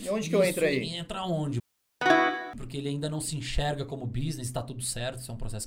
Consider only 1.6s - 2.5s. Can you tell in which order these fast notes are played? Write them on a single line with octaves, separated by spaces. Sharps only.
B3 F#4 E4